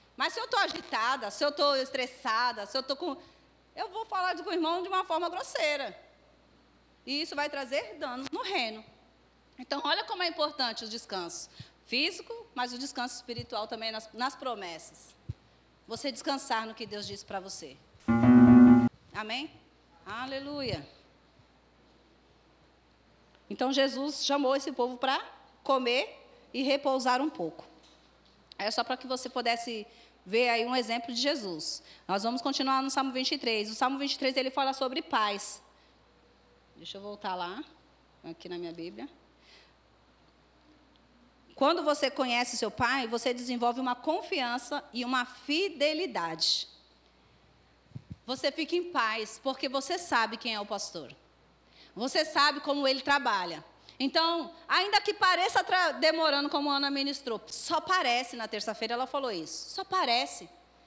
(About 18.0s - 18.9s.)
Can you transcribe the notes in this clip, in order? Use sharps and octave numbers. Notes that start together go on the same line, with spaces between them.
A#2
B2
A#2
B2
A#2
A#2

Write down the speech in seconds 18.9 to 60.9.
Amém? Aleluia. Então, Jesus chamou esse povo para comer e repousar um pouco. É só para que você pudesse ver aí um exemplo de Jesus. Nós vamos continuar no Salmo 23. O Salmo 23 ele fala sobre paz. Deixa eu voltar lá, aqui na minha Bíblia. Quando você conhece seu pai, você desenvolve uma confiança e uma fidelidade. Você fica em paz, porque você sabe quem é o pastor. Você sabe como ele trabalha. Então, ainda que pareça demorando, como a Ana ministrou, só parece, na terça-feira ela falou isso, só parece.